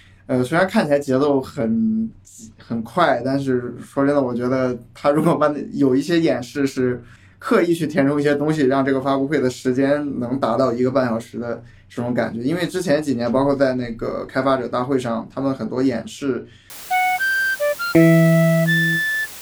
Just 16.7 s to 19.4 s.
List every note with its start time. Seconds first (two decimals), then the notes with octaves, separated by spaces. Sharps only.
16.90 F#5
17.20 G6
17.60 D5
17.79 F6
17.95 E3 E5
18.67 A6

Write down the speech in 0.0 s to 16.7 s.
呃，虽然看起来节奏很很快，但是说真的，我觉得他如果把有一些演示是。刻意去填充一些东西，让这个发布会的时间能达到一个半小时的这种感觉。因为之前几年，包括在那个开发者大会上，他们很多演示，